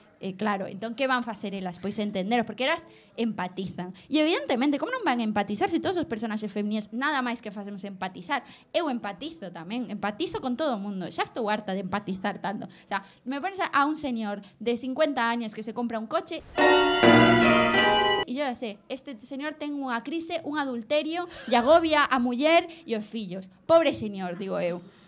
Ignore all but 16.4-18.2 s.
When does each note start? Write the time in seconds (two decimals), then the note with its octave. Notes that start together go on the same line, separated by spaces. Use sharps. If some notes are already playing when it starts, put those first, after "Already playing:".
16.58 D4 F#4 F5 A#5 B5
17.03 B1 A#2 B3 E4
17.41 A3 A#3 D#5
17.74 B2 G#3 G4 B5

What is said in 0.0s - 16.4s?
Eh, claro, entón que van facer elas? Pois entenderos, porque elas empatizan. E evidentemente, como non van a empatizar se todos os personaxes femininas nada máis que facemos empatizar? Eu empatizo tamén, empatizo con todo o mundo. Xa estou harta de empatizar tanto. O sea, me pones a un señor de 50 años que se compra un coche